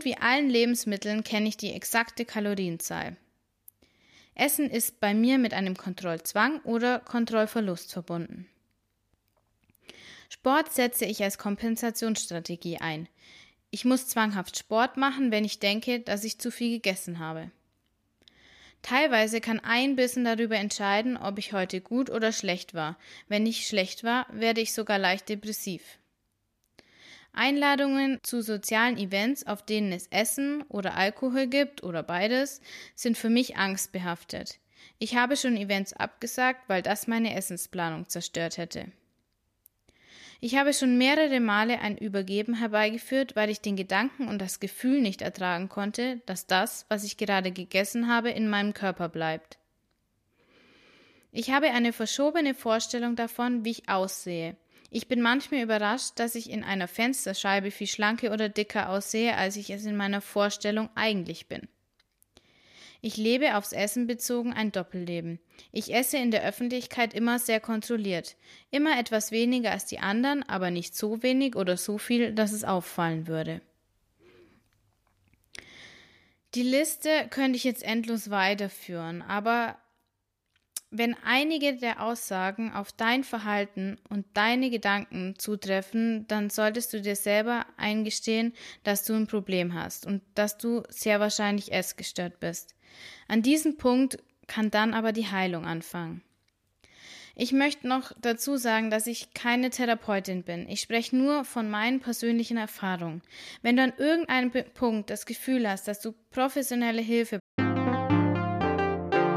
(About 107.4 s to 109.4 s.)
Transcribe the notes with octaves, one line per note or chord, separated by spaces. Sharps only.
G#2 F3 C4
C4
B3
C4
G#2 F3 D4
F4
F2 D3 F3 G4
G4
D3 F3 G4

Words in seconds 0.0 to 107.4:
wie allen Lebensmitteln kenne ich die exakte Kalorienzahl. Essen ist bei mir mit einem Kontrollzwang oder Kontrollverlust verbunden. Sport setze ich als Kompensationsstrategie ein. Ich muss zwanghaft Sport machen, wenn ich denke, dass ich zu viel gegessen habe. Teilweise kann ein Bissen darüber entscheiden, ob ich heute gut oder schlecht war. Wenn ich schlecht war, werde ich sogar leicht depressiv. Einladungen zu sozialen Events, auf denen es Essen oder Alkohol gibt oder beides, sind für mich angstbehaftet. Ich habe schon Events abgesagt, weil das meine Essensplanung zerstört hätte. Ich habe schon mehrere Male ein Übergeben herbeigeführt, weil ich den Gedanken und das Gefühl nicht ertragen konnte, dass das, was ich gerade gegessen habe, in meinem Körper bleibt. Ich habe eine verschobene Vorstellung davon, wie ich aussehe. Ich bin manchmal überrascht, dass ich in einer Fensterscheibe viel schlanker oder dicker aussehe, als ich es in meiner Vorstellung eigentlich bin. Ich lebe aufs Essen bezogen ein Doppelleben. Ich esse in der Öffentlichkeit immer sehr kontrolliert. Immer etwas weniger als die anderen, aber nicht so wenig oder so viel, dass es auffallen würde. Die Liste könnte ich jetzt endlos weiterführen, aber wenn einige der Aussagen auf dein Verhalten und deine Gedanken zutreffen, dann solltest du dir selber eingestehen, dass du ein Problem hast und dass du sehr wahrscheinlich essgestört bist. An diesem Punkt kann dann aber die Heilung anfangen. Ich möchte noch dazu sagen, dass ich keine Therapeutin bin. Ich spreche nur von meinen persönlichen Erfahrungen. Wenn du an irgendeinem Punkt das Gefühl hast, dass du professionelle Hilfe